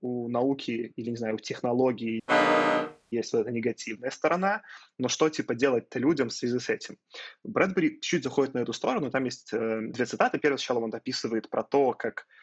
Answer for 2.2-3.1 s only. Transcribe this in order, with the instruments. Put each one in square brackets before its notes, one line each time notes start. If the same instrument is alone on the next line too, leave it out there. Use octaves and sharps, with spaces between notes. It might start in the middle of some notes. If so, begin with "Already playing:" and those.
[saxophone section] B2 D3 D#3 F#3 G#3 A#3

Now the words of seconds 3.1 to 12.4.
есть вот эта негативная сторона, но что, типа, делать-то людям в связи с этим? Брэдбери чуть заходит на эту сторону, там есть э, две цитаты. Первый сначала он описывает про то, как,